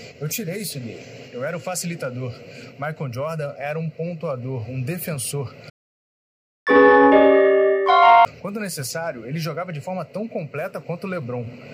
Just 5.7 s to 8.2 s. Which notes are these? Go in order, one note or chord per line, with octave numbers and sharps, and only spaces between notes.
C#4 G#4 B4 C#6 A6
G4 D5 D#5
F5 F#5 C6 C#6
A#5